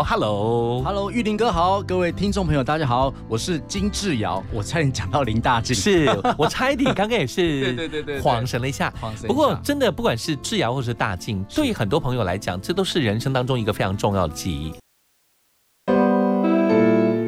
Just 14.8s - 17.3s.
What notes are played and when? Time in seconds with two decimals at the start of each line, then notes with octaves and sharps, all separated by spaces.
15.88 G3 B3 C5
16.44 E4
16.69 A#2 A4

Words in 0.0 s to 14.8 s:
Hello，Hello，玉林哥好，各位听众朋友大家好，我是金志尧。我差点讲到林大靖，是我差一点刚刚也是 对对对对恍神了一下。不过真的不管是志尧或是大靖，对很多朋友来讲，这都是人生当中一个非常重要的记忆。